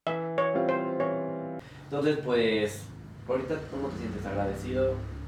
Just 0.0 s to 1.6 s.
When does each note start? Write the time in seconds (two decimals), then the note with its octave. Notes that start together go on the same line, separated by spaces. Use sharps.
0.07 E3 E5
0.38 C#5
0.53 G3 C4 F4
0.69 C5
1.00 E3 C#5